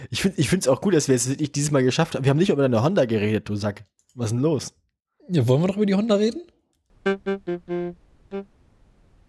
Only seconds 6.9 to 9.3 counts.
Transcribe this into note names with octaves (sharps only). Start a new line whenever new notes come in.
G3
G3
F3
F3
G3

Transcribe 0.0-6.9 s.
Ich finde ich es auch gut, dass wir es wirklich dieses Mal geschafft haben. Wir haben nicht über eine Honda geredet, du Sack. Was ist denn los? Ja, wollen wir noch über die Honda reden?